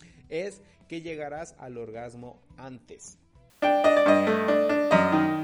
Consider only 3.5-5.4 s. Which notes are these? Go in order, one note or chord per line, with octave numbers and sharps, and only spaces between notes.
D4 G5
D4 D#5
D5
G2 D#5
A3
D4
D4
F#2 D#5
D#3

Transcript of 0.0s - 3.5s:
es que llegarás al orgasmo antes.